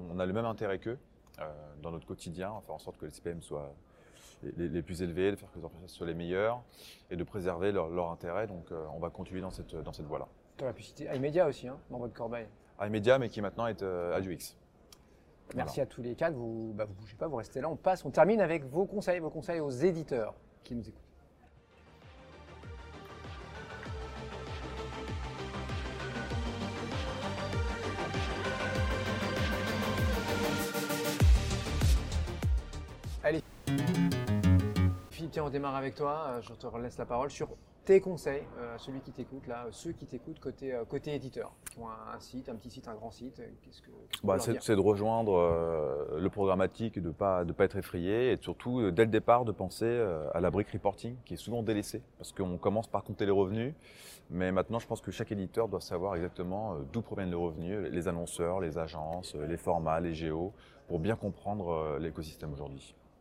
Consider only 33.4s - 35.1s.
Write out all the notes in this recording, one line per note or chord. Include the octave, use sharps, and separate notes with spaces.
C#3
B2 D3
F#3
C#3 F3
B2
G#2
F#2
G#2
F#2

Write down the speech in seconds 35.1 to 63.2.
Philippe, tiens, on démarre avec toi. Euh, je te laisse la parole sur tes conseils, euh, celui qui t'écoute là, ceux qui t'écoutent côté euh, côté éditeur, qui ont un, site, un petit site, un grand site. Qu'est-ce que, bah, c'est, de rejoindre le programmatique, de pas de pas être effrayé, et surtout dès le départ de penser à la brique reporting, qui est souvent délaissée, parce qu'on commence par compter les revenus, mais maintenant je pense que chaque éditeur doit savoir exactement d'où proviennent les revenus, les annonceurs, les agences, les formats, les géos, pour bien comprendre l'écosystème aujourd'hui.